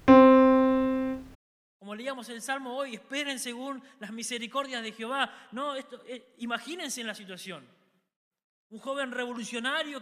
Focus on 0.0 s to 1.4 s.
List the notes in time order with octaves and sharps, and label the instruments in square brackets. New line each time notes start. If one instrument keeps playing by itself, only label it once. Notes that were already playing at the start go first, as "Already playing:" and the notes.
[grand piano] C4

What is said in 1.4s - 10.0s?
Como leíamos el Salmo hoy, esperen según las misericordias de Jehová. No, esto, eh, imagínense en la situación. Un joven revolucionario